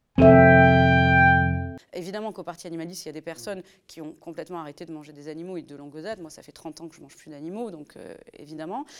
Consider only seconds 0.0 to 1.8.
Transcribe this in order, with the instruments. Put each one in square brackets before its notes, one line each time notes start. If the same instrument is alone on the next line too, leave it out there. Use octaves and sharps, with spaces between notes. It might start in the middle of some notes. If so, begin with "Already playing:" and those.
[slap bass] F2 C3 D#3 [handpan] C4 A4 E5 [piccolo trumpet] G5